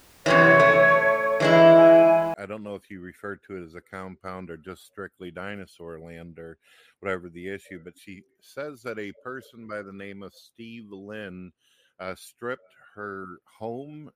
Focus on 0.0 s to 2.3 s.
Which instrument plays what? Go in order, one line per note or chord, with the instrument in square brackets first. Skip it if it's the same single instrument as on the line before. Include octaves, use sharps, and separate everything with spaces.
[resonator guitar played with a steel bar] F#2 C3 E3 [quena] C#5
[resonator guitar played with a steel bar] A3
E3 G#3 E4
[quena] G#5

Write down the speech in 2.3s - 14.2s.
I don't know if you refer to it as a compound or just strictly dinosaur land or whatever the issue, but she says that a person by the name of Steve Lynn uh, stripped her home.